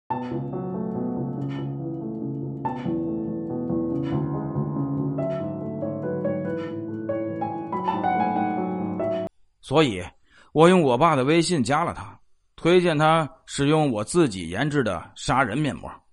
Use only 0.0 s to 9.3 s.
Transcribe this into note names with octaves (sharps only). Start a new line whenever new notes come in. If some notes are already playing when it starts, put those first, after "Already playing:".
B2 A5
C#2
F#3
A3
B2
C#2
C#3
C#2
E3
A3
C#3
C#2
B2 A5
E2
A3
E2
B2
E2
C#3
D2
G#3
D2
C#3
D2
F#3 E5
G#2
A3
G#2 C#5
F#3 B4
G#2 C#5
E3 B4
A2
A3
A2 C#5
E3
G#5
A2
F#3 B5
A5
G#2
F#5
A3 G#5
G#2 F#5
F#3
G#2
F#3 E5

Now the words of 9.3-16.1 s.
所以我用我爸的微信加了他，推荐他使用我自己研制的杀人面膜